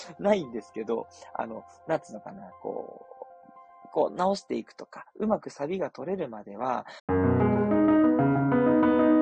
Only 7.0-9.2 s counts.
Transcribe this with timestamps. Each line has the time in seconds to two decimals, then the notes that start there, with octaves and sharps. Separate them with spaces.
7.09 F#2
7.23 B2
7.40 G#3
7.56 G#3
7.71 D#4
7.88 D#4
8.04 B3
8.19 C#3
8.35 C#3
8.52 B3
8.66 D#4
8.83 B3
8.99 D#4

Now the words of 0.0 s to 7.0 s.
ないんですけど、あの、なんつうのかな、こう、こう直していくとか、うまくサビが取れるまでは、